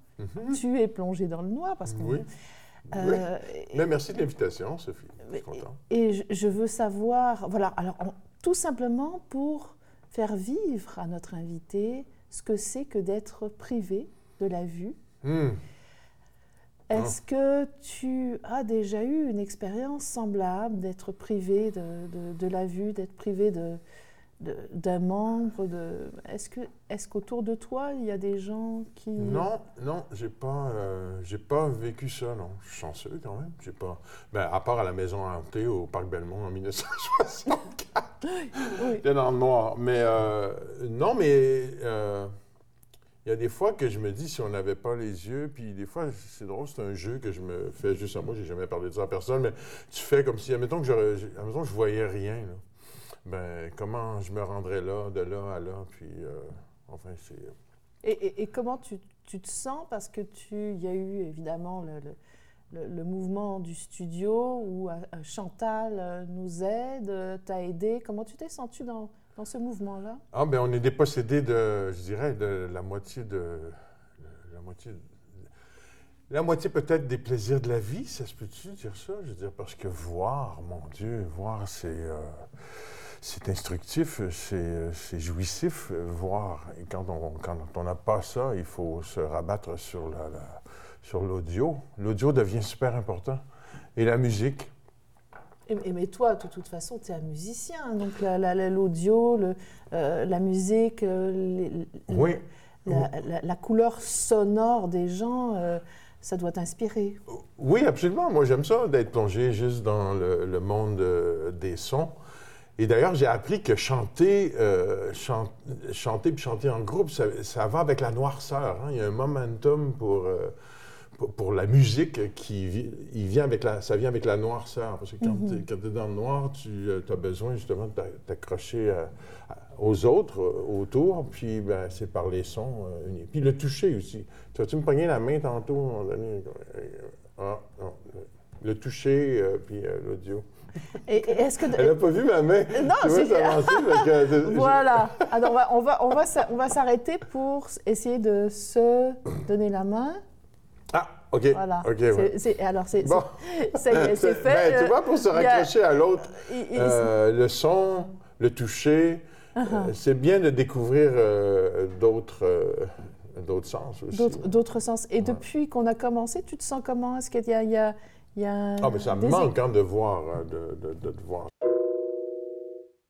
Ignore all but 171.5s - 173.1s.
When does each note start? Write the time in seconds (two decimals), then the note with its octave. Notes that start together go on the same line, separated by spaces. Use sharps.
171.61 F4 F#4 A#4 B4 D#5